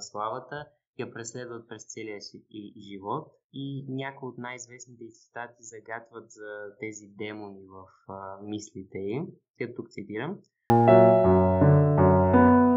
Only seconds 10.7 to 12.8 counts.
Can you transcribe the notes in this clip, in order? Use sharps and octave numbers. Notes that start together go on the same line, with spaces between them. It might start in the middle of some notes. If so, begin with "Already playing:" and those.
Already playing: A#2
F#3 E5
F#2
D3
F#2
B3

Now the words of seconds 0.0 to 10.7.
славата, я преследват през целия си живот и някои от най-известните цитати загатват за тези демони в а, мислите им. Тук цитирам.